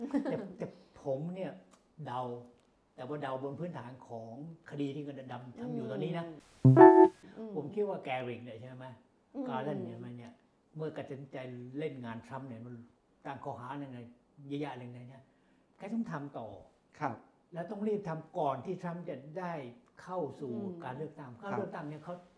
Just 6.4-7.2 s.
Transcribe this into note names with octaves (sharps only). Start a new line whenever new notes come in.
C3
E4 F#4 A5